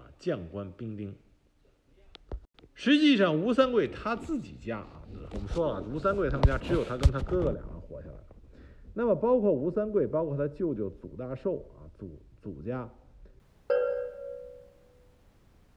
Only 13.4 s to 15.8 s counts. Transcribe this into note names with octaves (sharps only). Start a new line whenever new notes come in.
B4 C#5 D5